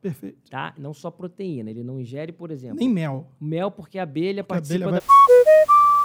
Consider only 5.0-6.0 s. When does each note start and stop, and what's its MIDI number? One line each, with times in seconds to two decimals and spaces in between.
5.09 5.25 85
5.28 5.42 71
5.46 5.63 75
5.68 6.02 86